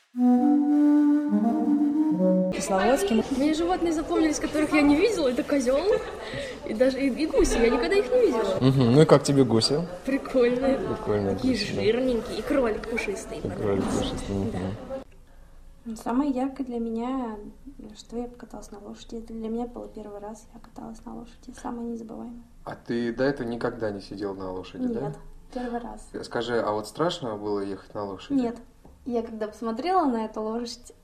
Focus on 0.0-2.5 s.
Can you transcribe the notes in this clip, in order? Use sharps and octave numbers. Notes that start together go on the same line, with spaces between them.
B3
D4
D4
G#3
A#3
D#4
B3
D4
D4
D#4
F3
F#3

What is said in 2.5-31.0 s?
Кисловодске. Мне животные запомнились, которых я не видела. Это козел и даже и, и гуси. Я никогда их не видела. Ну и как тебе гуси? Прикольные. Прикольно. Такие жирненькие. И кролик пушистый. Самое яркое для меня, что я покаталась на лошади. Это для меня было первый раз, я каталась на лошади. Самое незабываемое. А ты до этого никогда не сидел на лошади, Нет, первый раз. Скажи, а вот страшно было ехать на лошади? Нет. Я когда посмотрела на эту лошадь,